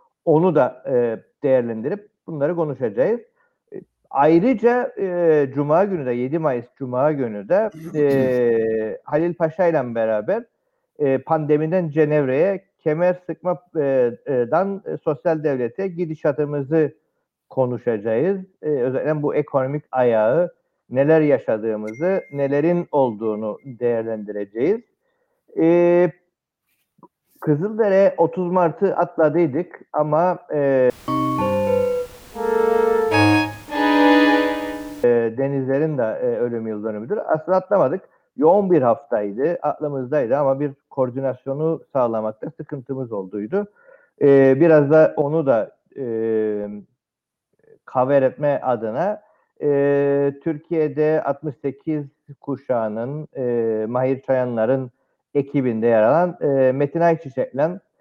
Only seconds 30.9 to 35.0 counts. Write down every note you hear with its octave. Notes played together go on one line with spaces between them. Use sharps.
C3 D#4 C#6
G2 G3 C5 A5
B4
G#3 A#3 A4
G#2 D#4 C#5 G#5
D4 D#4 G#4 B4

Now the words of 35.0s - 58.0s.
denizlerin de e, ölüm yıl dönümüdür. Aslında atlamadık. Yoğun bir haftaydı, aklımızdaydı ama bir koordinasyonu sağlamakta sıkıntımız olduydu. E, biraz da onu da e, cover etme adına e, Türkiye'de 68 kuşağının e, Mahir Çayanlar'ın ekibinde yer alan e, Metin Ayçiçek'le